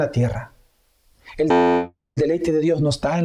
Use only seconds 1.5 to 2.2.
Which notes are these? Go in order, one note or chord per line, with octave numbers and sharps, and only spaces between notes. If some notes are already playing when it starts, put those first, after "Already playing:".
Already playing: F2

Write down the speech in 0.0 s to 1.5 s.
la tierra. El